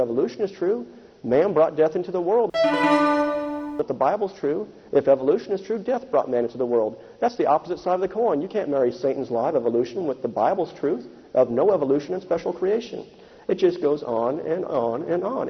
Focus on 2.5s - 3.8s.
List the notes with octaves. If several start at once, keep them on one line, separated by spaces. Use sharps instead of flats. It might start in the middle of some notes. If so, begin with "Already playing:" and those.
E5
D4
B4
D4